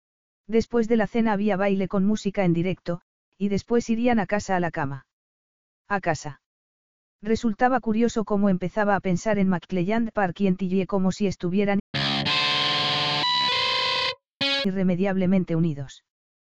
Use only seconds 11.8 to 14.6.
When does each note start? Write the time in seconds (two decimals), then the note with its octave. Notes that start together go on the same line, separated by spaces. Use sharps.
11.95 C#2
12.26 D3 C5
13.22 C#2 B5
13.48 B4 C5
14.41 C#4